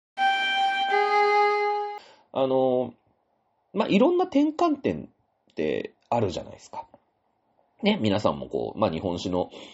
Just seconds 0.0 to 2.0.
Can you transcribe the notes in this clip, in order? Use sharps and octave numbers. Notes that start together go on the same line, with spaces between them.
G5
G#4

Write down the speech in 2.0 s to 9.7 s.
あの、まあ、いろんな転換点ってあるじゃないですか。ね、皆さんもこう、まあ、日本史の、